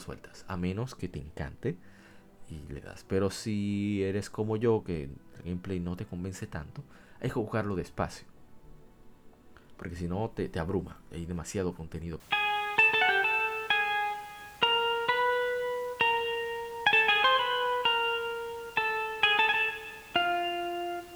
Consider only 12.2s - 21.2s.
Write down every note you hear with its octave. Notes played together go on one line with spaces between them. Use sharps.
G#4 G#5
A4 A5
A4 A5
F#5
G4 G5
A4 A5
G#4 G#5
A#4 A#5
B4 B5
A#4 A#5
G#5
A4 A5
G#4 G#5
C5 C6
B4 B5
A#4 A#5
A4 A5
G#4 G#5
A4 A5
G#5
A4 A5
F4 F5